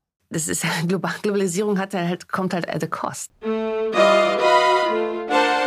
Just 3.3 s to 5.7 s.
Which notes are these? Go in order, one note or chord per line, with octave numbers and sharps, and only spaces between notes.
A3
E3 G3 F4 D5 D#5 F5
F#4 B4 D#5 F5 B5
A3 F4
D4 A#4 C5 F#5 A5